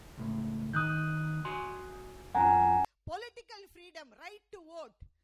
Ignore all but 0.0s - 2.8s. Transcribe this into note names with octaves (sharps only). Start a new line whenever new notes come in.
C#2 A2
D#3 D#6 F#6 G6
F#4 G#5 C6
F2 C#4 F4 F#5 G#5 A#5